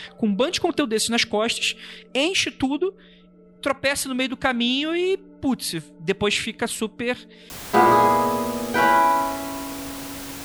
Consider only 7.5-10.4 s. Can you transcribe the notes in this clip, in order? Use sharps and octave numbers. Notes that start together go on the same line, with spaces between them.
A#2 G#3 B3 E4
G#4
C#4 E4 B4 G5